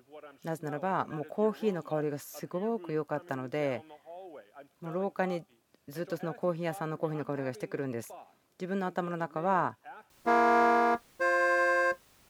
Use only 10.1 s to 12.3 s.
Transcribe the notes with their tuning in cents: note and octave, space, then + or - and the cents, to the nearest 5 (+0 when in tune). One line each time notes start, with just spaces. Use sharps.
A#3 +20 E4 +30 G#4 +0
F4 -5 C5 +20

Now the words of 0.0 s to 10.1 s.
なぜならばもうコーヒーの香りがすごく良かったのでもう廊下にずっとそのコーヒー屋さんのコーヒーの香りがしてくるんです。自分の頭の中は